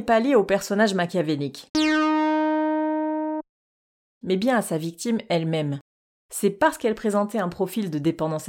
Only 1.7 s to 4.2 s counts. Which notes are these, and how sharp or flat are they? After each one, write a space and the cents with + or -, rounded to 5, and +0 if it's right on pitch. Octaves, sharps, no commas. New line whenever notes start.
D#4 -10